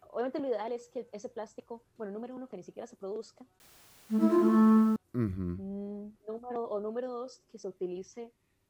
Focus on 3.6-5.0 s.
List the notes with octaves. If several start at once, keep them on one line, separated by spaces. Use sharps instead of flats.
A3
E4
F4
A3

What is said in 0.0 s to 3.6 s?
obviamente lo ideal es que ese plástico, bueno, número uno, que ni siquiera se produzca.